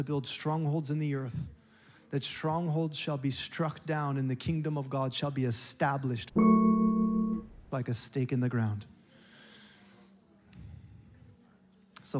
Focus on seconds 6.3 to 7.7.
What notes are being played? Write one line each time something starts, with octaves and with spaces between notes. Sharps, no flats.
C#2 F#3 A3 E4 A#4 C#6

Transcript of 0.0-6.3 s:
build strongholds in the earth. That strongholds shall be struck down and the kingdom of God shall be established